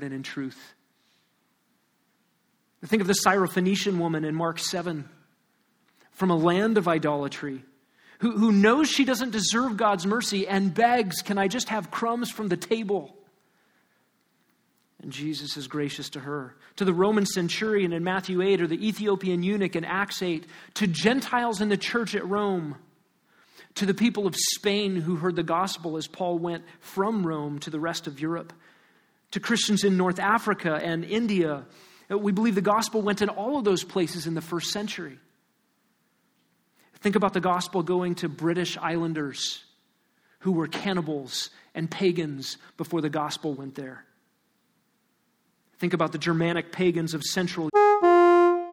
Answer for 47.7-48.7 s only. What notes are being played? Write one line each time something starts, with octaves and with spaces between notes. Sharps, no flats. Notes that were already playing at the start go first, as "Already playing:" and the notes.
G#4
F4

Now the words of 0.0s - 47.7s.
and in truth. Think of the Syrophoenician woman in Mark 7 from a land of idolatry who, who knows she doesn't deserve God's mercy and begs, Can I just have crumbs from the table? And Jesus is gracious to her. To the Roman centurion in Matthew 8, or the Ethiopian eunuch in Acts 8, to Gentiles in the church at Rome to the people of Spain who heard the gospel as Paul went from Rome to the rest of Europe, to Christians in North Africa and India. Uh, we believe the gospel went in all of those places in the first century. Think about the gospel going to British islanders who were cannibals and pagans before the gospel went there. Think about the Germanic pagans of Central